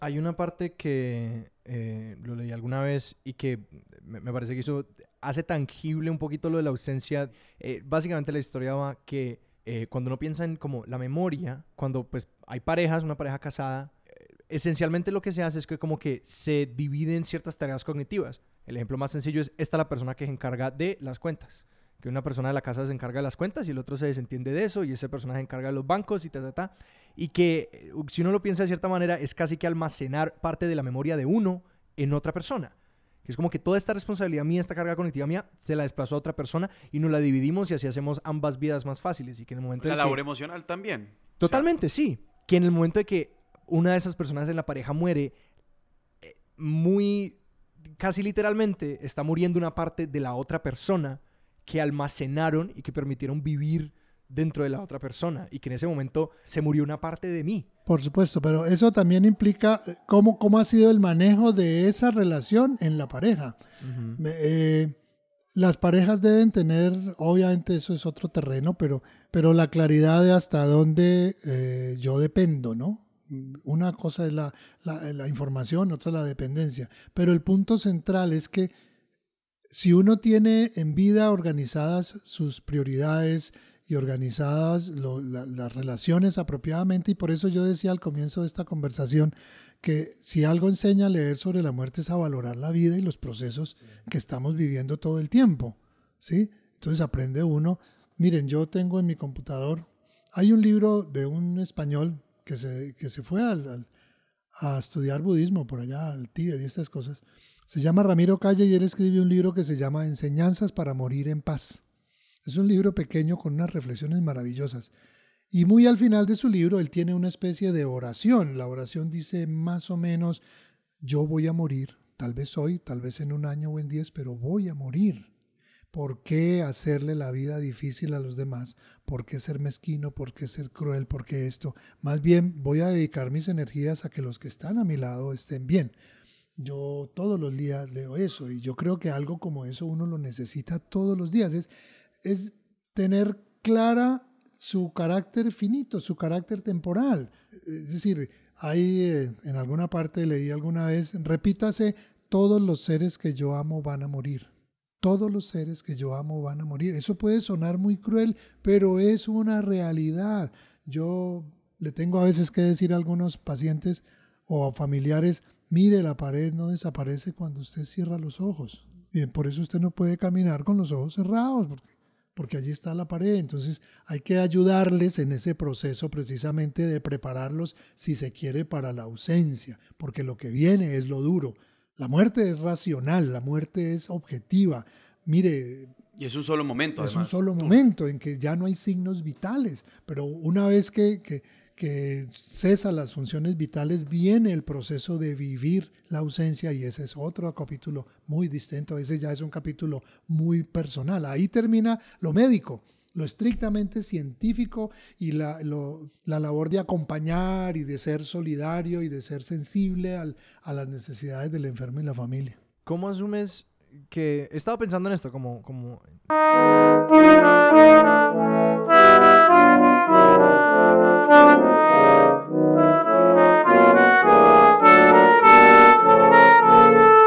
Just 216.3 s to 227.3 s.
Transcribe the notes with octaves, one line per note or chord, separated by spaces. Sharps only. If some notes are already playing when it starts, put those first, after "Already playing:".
Already playing: D#4
D#3 G#3 B3
F3 A3 D4 D#4
D4
A2 E3 A3 D#4
D4
E3 A3 C#4
B2 G3 B3 E4
E4
B2 F#3 B3 D4 F4
F4
C3 D#3 F#3 E4
D4
F3 A3 C4
D4
A#2 F#3 A3 C4 D4
D#4
C#3 E3 G3 A#3
D#3 F#3 B3
E4
F3 A3 C#4 E4
D#4
B2 F#3 A#3 C#4 F4
F#4
A2 E3 G3 A#3 D4 G#4
A#2 F#3 A3 D4 A4
A#4
B2 G3 A#3 D4 A4
C#3 F3 A3 C#4 A4
A#4
C#3 F3 A#3 A4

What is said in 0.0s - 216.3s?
Hay una parte que eh, lo leí alguna vez y que me, me parece que eso hace tangible un poquito lo de la ausencia. Eh, básicamente la historia va que eh, cuando uno piensa en como la memoria, cuando pues hay parejas, una pareja casada, esencialmente lo que se hace es que como que se dividen ciertas tareas cognitivas. El ejemplo más sencillo es esta la persona que se encarga de las cuentas. Que una persona de la casa se encarga de las cuentas y el otro se desentiende de eso y ese persona se encarga de los bancos y ta, ta, ta. Y que eh, si uno lo piensa de cierta manera es casi que almacenar parte de la memoria de uno en otra persona. Que es como que toda esta responsabilidad mía, esta carga cognitiva mía, se la desplazó a otra persona y nos la dividimos y así hacemos ambas vidas más fáciles. Y que en el momento La en que- labor emocional también. Totalmente, sí. Que en el momento de que una de esas personas en la pareja muere, eh, muy, casi literalmente, está muriendo una parte de la otra persona que almacenaron y que permitieron vivir dentro de la otra persona. Y que en ese momento se murió una parte de mí. Por supuesto, pero eso también implica eh, cómo, cómo ha sido el manejo de esa relación en la pareja. Eh, las parejas deben tener, obviamente eso es otro terreno, pero, pero la claridad de hasta dónde eh, yo dependo, ¿no? Una cosa es la, la- información, otra la dependencia. Pero el punto central es que si uno tiene en vida organizadas sus prioridades y organizadas las relaciones apropiadamente, y por eso yo decía al comienzo de esta conversación que si algo enseña a leer sobre la muerte es a valorar la vida y los procesos que estamos viviendo todo el tiempo, ¿sí? Entonces aprende uno. Miren, yo tengo en mi computador, hay un libro de un español que se, que se fue al- a estudiar budismo por allá, al Tíbet y estas cosas. Se llama Ramiro Calle y él escribe un libro que se llama Enseñanzas para morir en paz. Es un libro pequeño con unas reflexiones maravillosas. Y muy al final de su libro, él tiene una especie de oración. La oración dice más o menos, yo voy a morir, tal vez hoy, tal vez en un año o en diez, pero voy a morir. ¿Por qué hacerle la vida difícil a los demás? ¿Por qué ser mezquino? ¿Por qué ser cruel? ¿Por qué esto? Más bien voy a dedicar mis energías a que los que están a mi lado estén bien. Yo todos los días leo eso y yo creo que algo como eso uno lo necesita todos los días. Es, es tener clara su carácter finito, su carácter temporal. Es decir, hay eh, en alguna parte leí alguna vez, repítase, todos los seres que yo amo van a morir. Todos los seres que yo amo van a morir. Eso puede sonar muy cruel, pero es una realidad. Yo le tengo a veces que decir a algunos pacientes o a familiares, mire, la pared no desaparece cuando usted cierra los ojos. Y por eso usted no puede caminar con los ojos cerrados, porque, porque allí está la pared. Entonces hay que ayudarles en ese proceso precisamente de prepararlos, si se quiere, para la ausencia, porque lo que viene es lo duro. La muerte es racional, la muerte es objetiva. Mire, Y es un solo momento, es además. un solo momento en que ya no hay signos vitales, pero una vez que, que, que cesan las funciones vitales, viene el proceso de vivir la ausencia y ese es otro capítulo muy distinto, ese ya es un capítulo muy personal. Ahí termina lo médico, lo estrictamente científico y la, lo- la labor de acompañar y de ser solidario y de ser sensible al- a las necesidades del enfermo y la familia. ¿Cómo asumes que... He estado pensando en esto, como, como